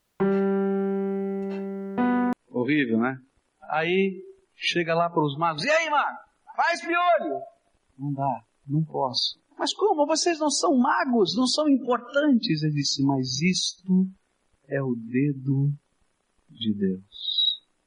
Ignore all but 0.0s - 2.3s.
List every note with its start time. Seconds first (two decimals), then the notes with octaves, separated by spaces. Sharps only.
0.20 G3
1.98 B3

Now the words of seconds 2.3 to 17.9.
Horrível, né? Aí chega lá para os magos, e aí, mago? Faz piolho! Não dá, não posso. Mas como? Vocês não são magos, não são importantes. Ele disse, mas isto é o dedo de Deus.